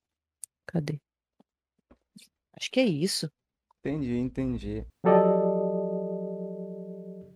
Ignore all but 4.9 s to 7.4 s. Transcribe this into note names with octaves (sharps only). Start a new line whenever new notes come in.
F3 F#3 G4 A4 D5 D#5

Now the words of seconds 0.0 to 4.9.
Cadê? Acho que é isso. Entendi, entendi.